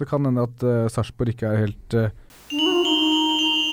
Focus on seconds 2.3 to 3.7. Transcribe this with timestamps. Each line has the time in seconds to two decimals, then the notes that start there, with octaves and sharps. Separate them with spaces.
2.50 D4 F7
2.59 D#4 F#7
2.66 F#4
2.72 F4
2.85 D#4 G7
2.98 D#4
3.12 F#7
3.29 F#7
3.39 F7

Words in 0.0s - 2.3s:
Så det kan hende at uh, Sarpsborg ikke er helt uh,